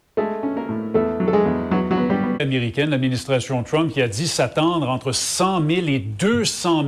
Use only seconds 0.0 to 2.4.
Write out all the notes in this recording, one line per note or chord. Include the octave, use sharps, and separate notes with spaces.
G#3 A3 A4
C#4
A#3 A#4
A2
E2 A3 A4
F#3
A4
G#3 G#4
E2
F#3 B3 F#4
F#3 F#4
B3
G3 G4
B3